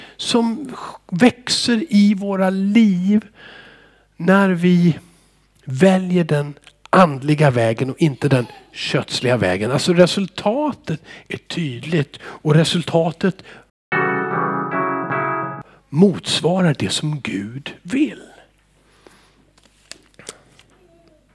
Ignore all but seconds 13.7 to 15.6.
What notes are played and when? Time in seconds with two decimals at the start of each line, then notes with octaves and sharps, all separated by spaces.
13.92 C#3 E3 G3 F#4 A4
14.31 C#3 E3 G3
14.71 C#3 F#3 C#4 E4
15.10 C#3 F#3 C#4 E4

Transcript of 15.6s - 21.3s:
motsvarar det som Gud vill.